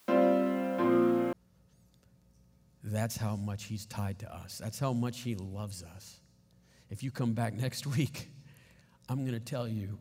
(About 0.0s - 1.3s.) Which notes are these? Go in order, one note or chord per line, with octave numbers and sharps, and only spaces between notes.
G3 C4 F4
A#2 F3 C4